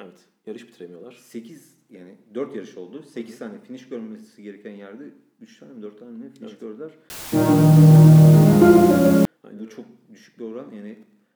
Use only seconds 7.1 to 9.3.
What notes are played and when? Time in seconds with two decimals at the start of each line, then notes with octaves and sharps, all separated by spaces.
7.32 A#2 D#3
7.47 A#1
7.61 A#1
7.76 A#1
7.90 A#2
8.04 D#4
8.18 A#2
8.33 G#3
8.47 F3 G#3
8.61 F4
8.75 F3 F4
8.90 C#4
9.04 G#3 C#4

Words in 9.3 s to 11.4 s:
Aynen Bu çok düşük bir oran. Yani